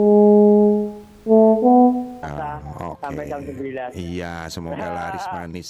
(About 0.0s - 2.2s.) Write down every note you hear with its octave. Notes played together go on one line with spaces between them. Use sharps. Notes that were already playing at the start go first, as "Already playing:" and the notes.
Already playing: G#3
A3
B3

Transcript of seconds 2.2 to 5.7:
Biasa, Oke. Sampai jam 9. Iya, semoga laris manis